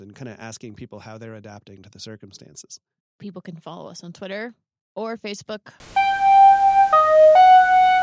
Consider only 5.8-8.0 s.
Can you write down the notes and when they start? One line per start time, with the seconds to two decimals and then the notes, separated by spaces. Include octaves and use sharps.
5.96 G5
6.93 D#5
7.35 F#5